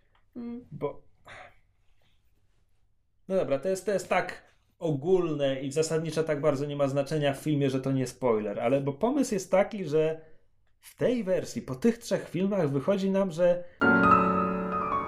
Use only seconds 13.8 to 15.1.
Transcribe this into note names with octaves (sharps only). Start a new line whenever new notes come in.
A#2 F#3 A3 C#4 F6
D#6
E6
D#6
D6
C#6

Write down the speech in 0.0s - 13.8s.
Mm. bo. No dobra, to jest, to jest tak ogólne i zasadniczo tak bardzo nie ma znaczenia w filmie, że to nie spoiler, ale bo pomysł jest taki, że w tej wersji, po tych trzech filmach wychodzi nam, że,